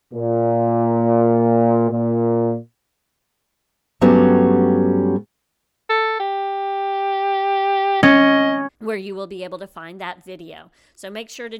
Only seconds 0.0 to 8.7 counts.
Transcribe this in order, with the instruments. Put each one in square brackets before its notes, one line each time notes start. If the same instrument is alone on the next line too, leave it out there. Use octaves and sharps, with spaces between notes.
[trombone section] A#2
A#2
[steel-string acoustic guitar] G2 F#3 G3 A3 B3 C#4
[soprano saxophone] A4
G4
[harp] C#4 [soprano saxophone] D#5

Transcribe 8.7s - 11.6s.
where you will be able to find that video. So make sure to